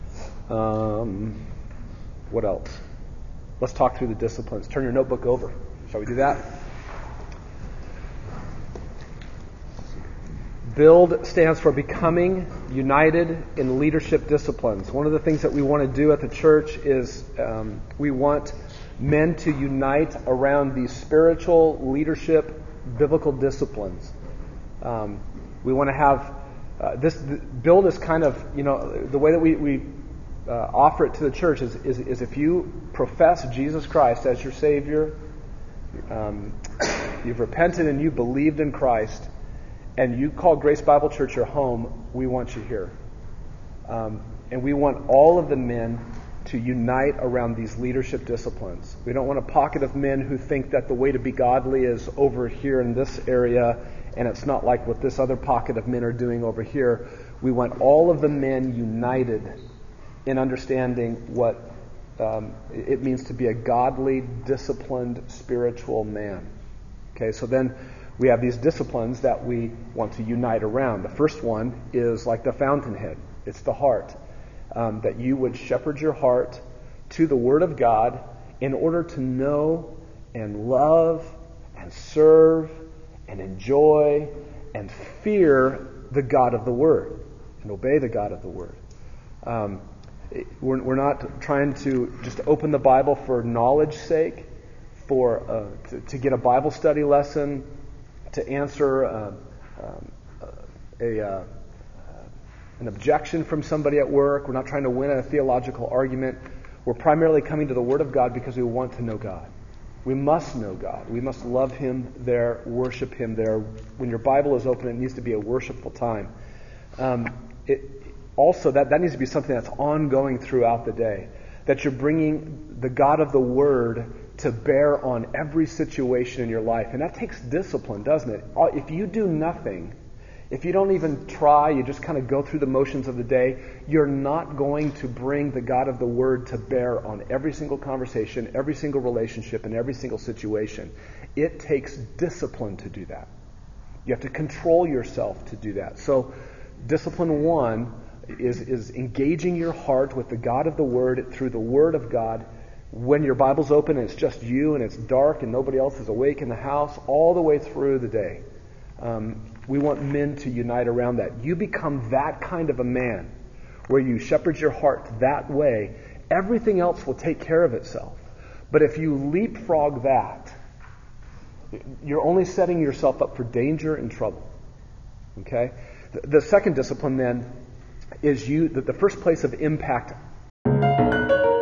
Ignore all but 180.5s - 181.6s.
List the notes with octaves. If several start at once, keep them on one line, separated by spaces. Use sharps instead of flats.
C#2
F5
B1
F#6
C#5
A#4